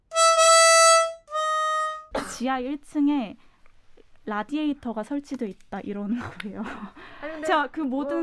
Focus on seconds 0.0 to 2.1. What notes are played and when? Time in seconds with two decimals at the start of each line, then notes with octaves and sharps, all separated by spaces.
0.14 E5
0.37 E5
1.30 D#5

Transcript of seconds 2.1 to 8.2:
지하 1층에 라디에이터가 설치돼 있다 이러는 거예요. 제가 그 모든